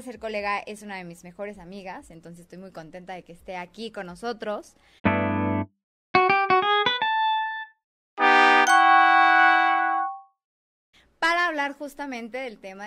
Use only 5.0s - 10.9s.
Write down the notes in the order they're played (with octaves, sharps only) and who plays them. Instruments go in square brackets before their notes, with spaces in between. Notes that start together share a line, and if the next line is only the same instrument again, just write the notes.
[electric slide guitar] G2 A3 B3 D4 E4
[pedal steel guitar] F#4
G4
F#4
G#4
B4
A5
[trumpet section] B3 D#4 G4
[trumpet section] E4 F#5 [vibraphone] G5 C#6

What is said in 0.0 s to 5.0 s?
ser colega es una de mis mejores amigas. Entonces estoy muy contenta de que esté aquí con nosotros